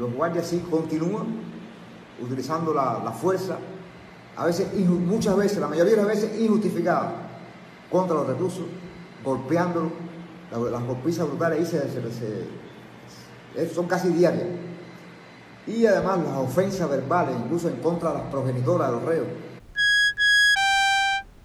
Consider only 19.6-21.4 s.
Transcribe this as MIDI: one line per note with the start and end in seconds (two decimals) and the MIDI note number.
19.77 20.09 92
20.19 20.55 92
20.56 21.18 79